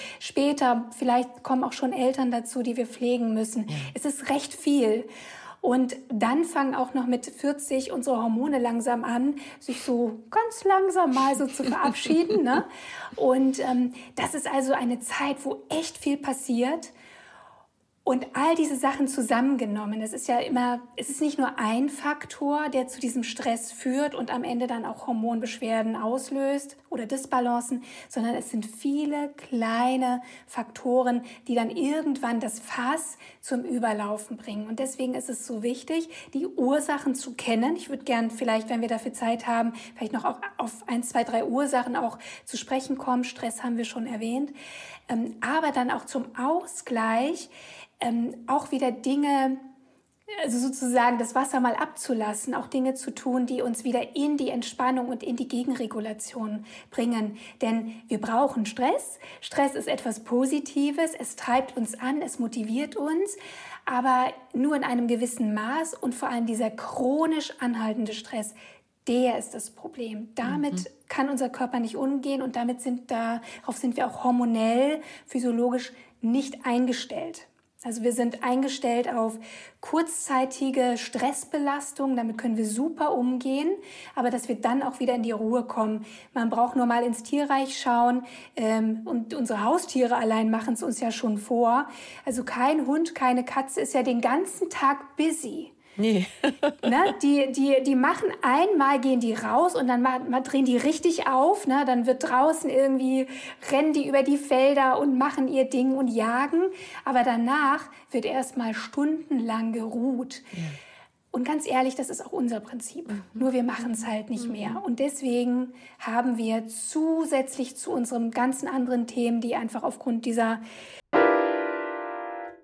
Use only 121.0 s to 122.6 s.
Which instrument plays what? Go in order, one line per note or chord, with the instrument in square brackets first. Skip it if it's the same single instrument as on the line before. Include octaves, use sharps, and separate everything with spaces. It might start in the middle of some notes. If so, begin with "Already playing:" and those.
[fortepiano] D4 E4 F4 G4 A#4 B4